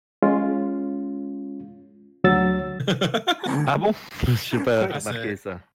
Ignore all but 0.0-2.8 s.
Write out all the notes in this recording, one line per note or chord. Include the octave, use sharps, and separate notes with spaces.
G#3 C#4 F4
D2 F#3 E6 A6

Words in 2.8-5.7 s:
Ah bon? Je sais pas Ah, remarqué ça.